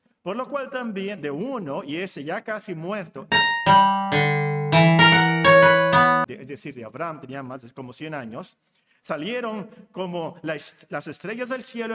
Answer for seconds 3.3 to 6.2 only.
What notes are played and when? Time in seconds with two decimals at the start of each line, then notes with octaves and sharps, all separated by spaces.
3.32 A#5
3.66 G3
4.12 D3
4.72 E3
4.99 A#4
5.12 F#5
5.44 C#5
5.62 B4
5.93 B3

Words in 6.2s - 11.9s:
es decir, de Abraham tenía más de como 100 años, Salieron como las estrellas del cielo